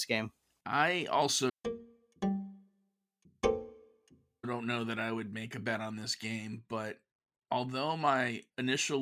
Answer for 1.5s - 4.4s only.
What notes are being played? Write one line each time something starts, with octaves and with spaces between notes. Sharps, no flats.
A#3
G3
A#3 B3 D#4 G4 A4 C5